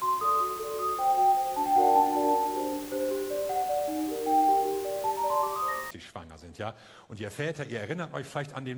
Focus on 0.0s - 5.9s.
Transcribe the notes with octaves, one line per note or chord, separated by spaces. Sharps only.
F#4 C6
A4 D5 D#6
F#4
A4 D5
F#4 D#6
C5 G5
F#4 G5
C5
D4 A5
G5
F#4 A#4 D5 F#5
G5
D4 A5
F#4 A#4 D5
D4
G4 C5
D4
G4 C5
G4
D5
G4 F#5
D5
D#4
G4 A#4
D#4 G5
G4 A#4
G4
D5
G4 A5
A#5
D5
C6
G4 D6
D#6
C5
A#6